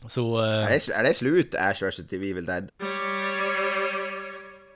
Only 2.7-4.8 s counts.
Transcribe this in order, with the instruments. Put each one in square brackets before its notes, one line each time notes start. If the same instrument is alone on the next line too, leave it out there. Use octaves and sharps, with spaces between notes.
[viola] G3 C#5